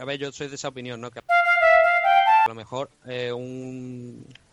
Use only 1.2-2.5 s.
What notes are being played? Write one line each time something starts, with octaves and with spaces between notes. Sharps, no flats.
F5
F5
E5
F5
G5
A5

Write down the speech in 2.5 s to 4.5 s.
a lo mejor eh, un,